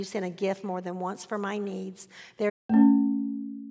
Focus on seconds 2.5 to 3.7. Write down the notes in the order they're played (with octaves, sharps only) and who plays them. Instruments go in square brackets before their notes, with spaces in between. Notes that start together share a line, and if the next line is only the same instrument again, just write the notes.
[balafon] A3 C#4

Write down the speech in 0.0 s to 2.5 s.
sent a gift more than once for my needs. There